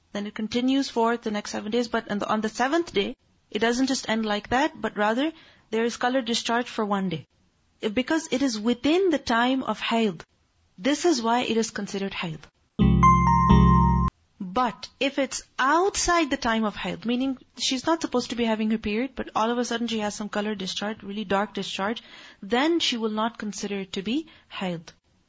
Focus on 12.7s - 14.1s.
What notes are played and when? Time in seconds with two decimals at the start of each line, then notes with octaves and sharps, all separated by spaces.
12.79 C2 C3 F3 G#3
13.03 C6
13.27 A#5
13.49 C2 C3 F3 G#3 A#5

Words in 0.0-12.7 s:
Then it continues for the next seven days, but on the, on the seventh day, it doesn't just end like that, but rather there is color discharge for one day. Because it is within the time of haid. This is why it is considered haid.